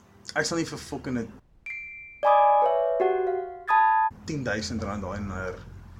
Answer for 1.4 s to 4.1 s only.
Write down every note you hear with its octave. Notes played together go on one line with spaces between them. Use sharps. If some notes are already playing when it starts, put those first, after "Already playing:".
C7 D7
D5 D#5 G#5 B5 D6 D#6
B4 C#5 E5
F#4 G4 F#5
F5
A5 B5 D#6 G#6 A6